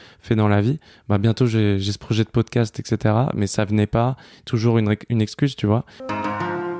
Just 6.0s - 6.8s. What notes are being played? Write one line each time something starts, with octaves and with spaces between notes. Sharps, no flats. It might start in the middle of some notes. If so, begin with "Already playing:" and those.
Already playing: C4
G#2
G#2
F3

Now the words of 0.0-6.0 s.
fais dans la vie. Bah bientôt j'ai ce projet de podcast, etc. Mais ça venait pas, toujours une, excuse, tu vois.